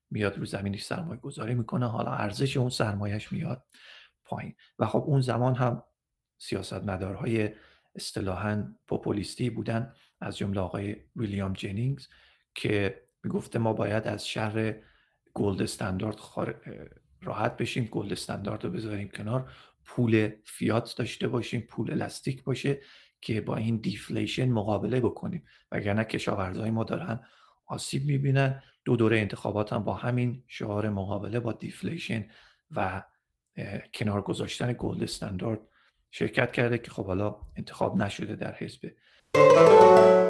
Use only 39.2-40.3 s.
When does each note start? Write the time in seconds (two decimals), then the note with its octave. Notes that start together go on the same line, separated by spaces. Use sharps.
39.35 D3 C5
39.50 B4
39.56 E3
39.66 G3 A4
39.76 F#3 F#4
39.97 E4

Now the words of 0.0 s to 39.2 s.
میاد رو زمینش سرمایه گذاری می‌کنه. حالا ارزش اون سرمایهش میاد پایین. و خب اون زمان هم سیاستمدارهای اصطلاحا پوپولیستی بودن از جمله آقای ویلیام جنینگز که می‌گفته ما باید از شر gold standard راحت بشیم gold standard رو بذاریم کنار پول فیات داشته باشیم پول elastic باشه که با این deflation مقابله بکنیم. وگرنه کشاورزهای ما دارن آسیب می‌بینن. دو دوره انتخابات هم با همین شعار مقابله با deflation و کنار گذاشتن gold standard شرکت کرده که خب حالا انتخاب نشده در حزب